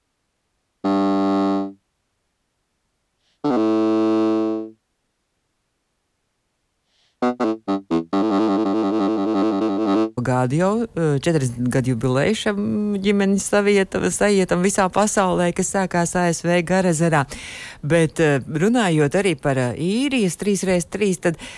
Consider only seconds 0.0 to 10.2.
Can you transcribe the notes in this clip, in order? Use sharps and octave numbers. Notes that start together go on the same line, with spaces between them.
G2
D3
B2
A2
B2
B2
A2
G2
E2
G2
A2
G2
A2
G2
A2
G2
A2
G2
A2
G2
A2
G2
A2
G2
A2
G2
A2
G2
A2
G2
A2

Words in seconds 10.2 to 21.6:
gadu jau, uh, 40 gadu jubileju šam ģimeņu savietam, sajietam visā pasaulē, kas sākās ASV Garezerā. Bet uh, runājot arī par uh, īrijas 3x3, tad